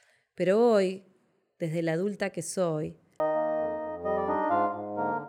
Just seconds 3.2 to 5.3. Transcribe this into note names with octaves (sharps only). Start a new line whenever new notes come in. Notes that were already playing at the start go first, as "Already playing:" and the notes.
Already playing: D#3 D#4 D#5
A#3
F2
F2
G3 D#5
D5
D4 D#4 D#5
G#2 F4 F5
G#2
D3 A#3 A#4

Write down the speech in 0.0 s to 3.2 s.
Pero hoy, desde la adulta que soy,